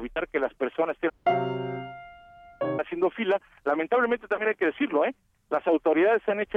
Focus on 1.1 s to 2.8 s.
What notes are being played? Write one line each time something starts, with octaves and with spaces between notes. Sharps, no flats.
C3 F#3 F5
C3 D#3 C#5